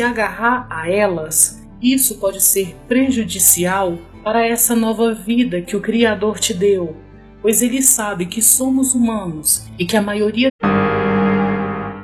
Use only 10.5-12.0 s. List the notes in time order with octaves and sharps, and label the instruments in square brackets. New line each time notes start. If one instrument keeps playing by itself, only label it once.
[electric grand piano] G#1 D#6 [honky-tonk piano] G2 [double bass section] G3 [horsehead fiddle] G#4 A#4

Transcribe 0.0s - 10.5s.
agarrar a elas, isso pode ser prejudicial para essa nova vida que o Criador te deu, pois ele sabe que somos humanos e que a maioria